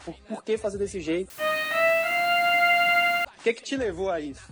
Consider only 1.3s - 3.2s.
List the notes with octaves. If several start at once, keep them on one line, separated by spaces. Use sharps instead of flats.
D#5
E5
F5